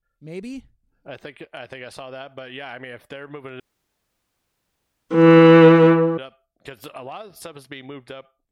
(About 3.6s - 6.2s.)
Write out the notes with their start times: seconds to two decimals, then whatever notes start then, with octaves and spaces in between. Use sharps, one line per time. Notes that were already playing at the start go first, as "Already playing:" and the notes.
5.14 E3